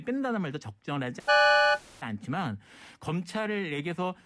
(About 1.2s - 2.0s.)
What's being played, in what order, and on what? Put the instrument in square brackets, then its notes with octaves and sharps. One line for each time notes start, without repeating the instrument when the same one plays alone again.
[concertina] D5 G#5 F#6